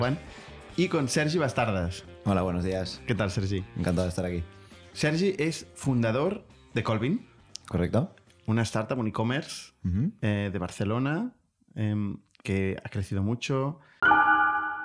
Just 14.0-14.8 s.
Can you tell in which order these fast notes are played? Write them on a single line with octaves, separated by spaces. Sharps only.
F6 F#6 D6 G#5